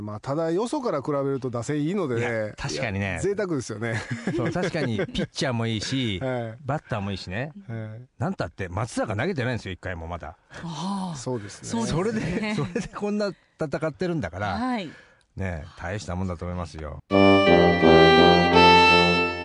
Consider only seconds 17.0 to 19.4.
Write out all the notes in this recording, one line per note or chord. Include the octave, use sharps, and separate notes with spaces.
G2 D5
F2 G4
E2 G4
F2
F2 A4
F2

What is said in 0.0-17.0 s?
まあ、ただ、よそから比べると打線いいのでいねや。確かにね。いや贅沢ですよね。そう確かに。ピッチャーもいいしはい。バッターもいいしね。はい。なんたって松坂投げてないんですよ一回もまだ。ああ。そうですね。それでね。それでこんな戦ってるんだから。はいね大したもんだと思いますよ。